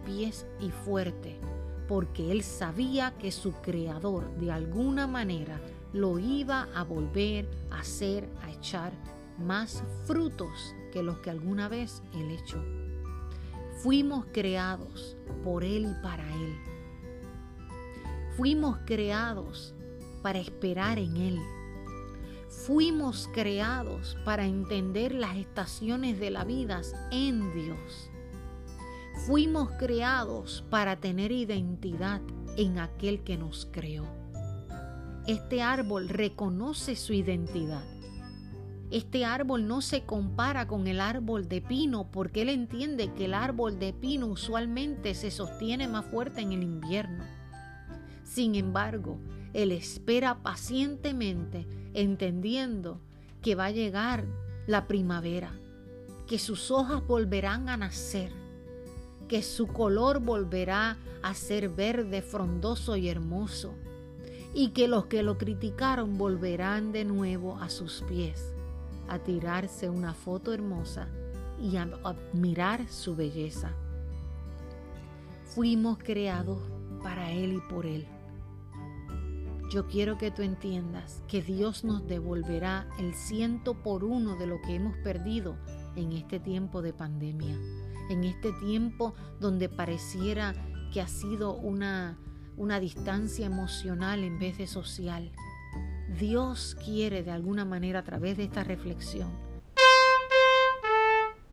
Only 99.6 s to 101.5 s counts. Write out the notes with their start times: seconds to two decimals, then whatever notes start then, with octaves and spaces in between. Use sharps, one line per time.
99.77 C5
100.31 C5
100.84 A4